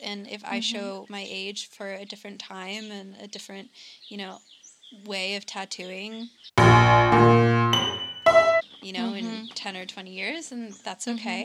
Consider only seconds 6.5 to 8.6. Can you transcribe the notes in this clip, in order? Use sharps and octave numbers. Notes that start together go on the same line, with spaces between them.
A#1
A#2
F#7
E5